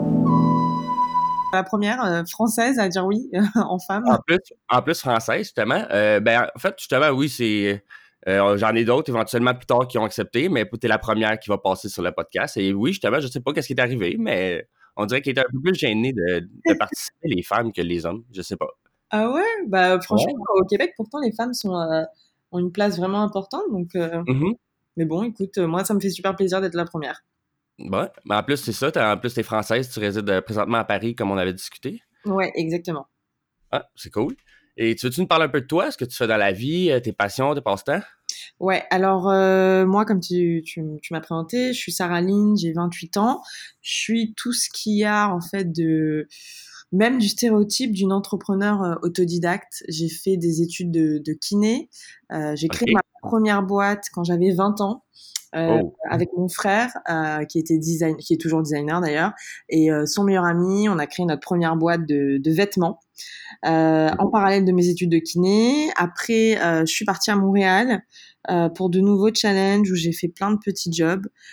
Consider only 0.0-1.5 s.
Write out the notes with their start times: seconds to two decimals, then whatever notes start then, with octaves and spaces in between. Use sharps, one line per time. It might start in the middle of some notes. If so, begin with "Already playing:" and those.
Already playing: E1 E2 E3 A3 D4
0.25 C#6
0.29 B5